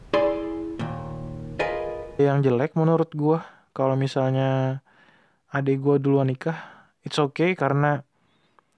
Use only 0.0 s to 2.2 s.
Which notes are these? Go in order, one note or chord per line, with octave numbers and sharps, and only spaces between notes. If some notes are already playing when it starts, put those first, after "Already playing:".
E4 G#4 D5 B5 C6
D#2 A#2
F4 G#4 A#4 B4 D#5